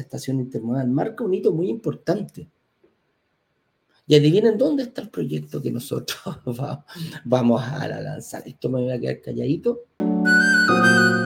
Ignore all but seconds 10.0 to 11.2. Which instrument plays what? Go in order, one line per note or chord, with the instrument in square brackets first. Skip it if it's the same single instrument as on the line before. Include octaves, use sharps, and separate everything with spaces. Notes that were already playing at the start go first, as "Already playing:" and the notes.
Already playing: [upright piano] F#3 A3 D4
[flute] F#6
G6
F#6
[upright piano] A#2 F#3 C4 F#4 [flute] D#6
[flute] G6
F#6